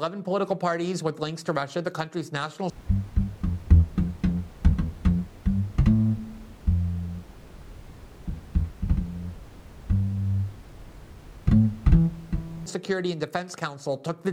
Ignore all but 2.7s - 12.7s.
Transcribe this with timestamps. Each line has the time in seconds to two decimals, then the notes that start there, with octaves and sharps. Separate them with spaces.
2.89 G2
3.16 G2
3.43 F2
3.70 E2
3.98 F2
4.24 F2
4.65 E2
4.78 E2
5.05 F2
5.46 G2
5.78 B2
5.86 A2
6.67 F2
8.27 E2
8.55 E2
8.82 F2
8.89 E2
8.97 F2
9.90 G2
11.47 B2
11.51 A2
11.86 D3
11.92 E3
12.32 E3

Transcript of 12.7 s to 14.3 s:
Security and Defense Council took the